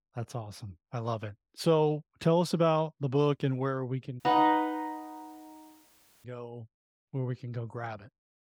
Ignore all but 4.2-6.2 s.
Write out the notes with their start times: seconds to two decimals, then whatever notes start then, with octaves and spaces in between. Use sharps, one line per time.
4.25 D#4 B4 F#5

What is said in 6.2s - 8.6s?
go where we can go grab it